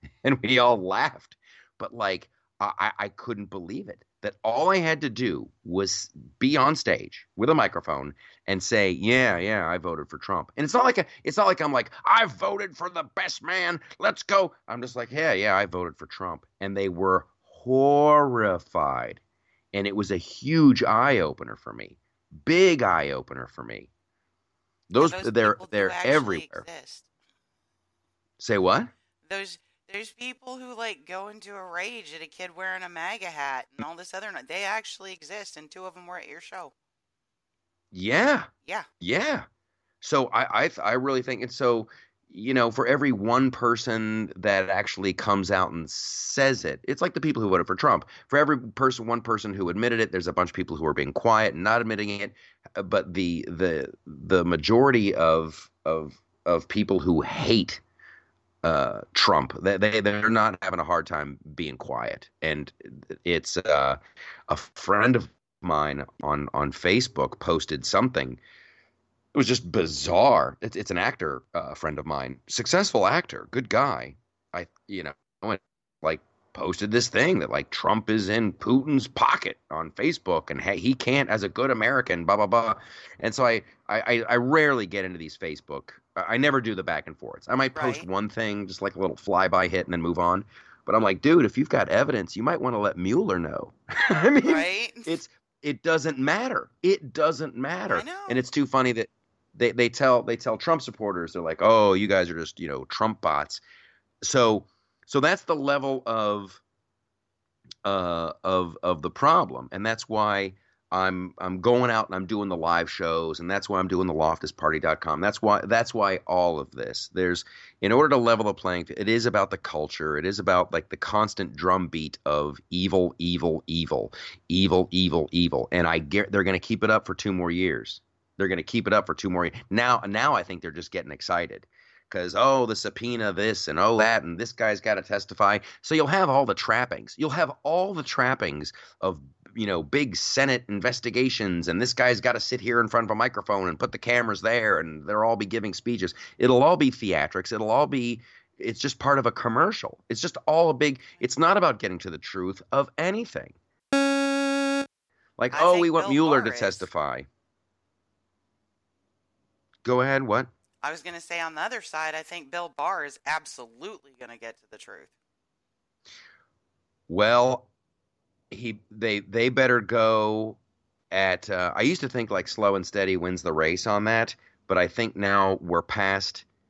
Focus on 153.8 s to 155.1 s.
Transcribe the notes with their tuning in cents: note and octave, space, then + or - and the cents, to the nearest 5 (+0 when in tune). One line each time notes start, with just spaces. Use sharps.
C#4 -5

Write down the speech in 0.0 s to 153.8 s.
and we all laughed. But like I, I couldn't believe it that all I had to do was be on stage with a microphone and say, "Yeah, yeah, I voted for Trump." And it's not like a, it's not like I'm like, "I voted for the best man. Let's go." I'm just like, "Yeah, yeah, I voted for Trump." And they were horrified. And it was a huge eye opener for me. Big eye opener for me. Those, those they're they're everywhere. Exist. Say what? Those there's people who like go into a rage at a kid wearing a MAGA hat and all this other. They actually exist, and two of them were at your show. Yeah. Yeah. Yeah. So I I, I really think it's so you know for every one person that actually comes out and says it it's like the people who voted for trump for every person one person who admitted it there's a bunch of people who are being quiet and not admitting it but the the the majority of of of people who hate uh, Trump. They they're not having a hard time being quiet, and it's uh, a friend of mine on on Facebook posted something. It was just bizarre. It's it's an actor, a uh, friend of mine, successful actor, good guy. I you know like posted this thing that like Trump is in Putin's pocket on Facebook and hey, he can't as a good American, blah blah blah. And so I I, I rarely get into these Facebook. I never do the back and forths. I might post right. one thing, just like a little flyby hit, and then move on. But I'm like, dude, if you've got evidence, you might want to let Mueller know. I mean, right? it's it doesn't matter. It doesn't matter. And it's too funny that they, they tell they tell Trump supporters they're like, oh, you guys are just you know Trump bots. So so that's the level of uh, of of the problem, and that's why I'm I'm going out and I'm doing the live shows, and that's why I'm doing the loftusparty.com. That's why that's why all of this. There's in order to level the playing field, it is about the culture. It is about like the constant drumbeat of evil, evil, evil, evil, evil, evil, and I get they're going to keep it up for two more years. They're going to keep it up for two more years. Now, now I think they're just getting excited. Because oh the subpoena this and oh that and this guy's got to testify. So you'll have all the trappings. You'll have all the trappings of you know big senate investigations and this guy's got to sit here in front of a microphone and put the cameras there and they'll all be giving speeches. It'll all be theatrics. It'll all be it's just part of a commercial. It's just all a big it's not about getting to the truth of anything.